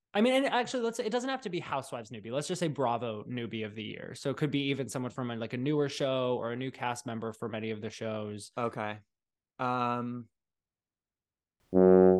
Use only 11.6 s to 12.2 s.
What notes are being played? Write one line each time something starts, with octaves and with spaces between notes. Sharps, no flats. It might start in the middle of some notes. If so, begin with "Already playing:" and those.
F#2